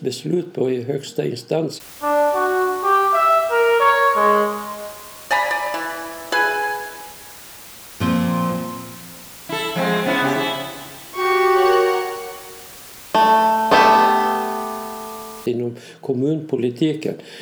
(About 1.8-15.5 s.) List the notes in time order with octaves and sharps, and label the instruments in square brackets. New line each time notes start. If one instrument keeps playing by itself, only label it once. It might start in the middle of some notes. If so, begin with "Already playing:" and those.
[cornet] D4
F#4
G4
E5
A#4
C#5
G#3
[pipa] D5 G#5 A#5 B5
D5
E3
G#4 B4 E5 G#5
[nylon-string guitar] A#2 F3 C4
[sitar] E4 A4
F3 G#3 C4
B3 C#4 E4
C#3 G4
E4
[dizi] F#4 [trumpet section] G4 [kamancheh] C#6
[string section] A#4 F#5 [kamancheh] C#5
[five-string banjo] A3
A3 B3 G4 E5